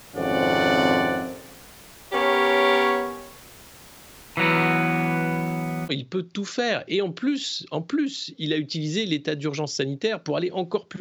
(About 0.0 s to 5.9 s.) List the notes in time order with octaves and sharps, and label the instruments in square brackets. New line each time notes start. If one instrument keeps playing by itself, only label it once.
[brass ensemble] G#1 F2 C3 C#4 D5 F#5
[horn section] B3 C#4 G4 A#4 C#5
[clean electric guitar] E3 F#3 B3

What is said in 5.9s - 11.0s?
Il peut tout faire. Et en plus, en plus, il a utilisé l'état d'urgence sanitaire pour aller encore plus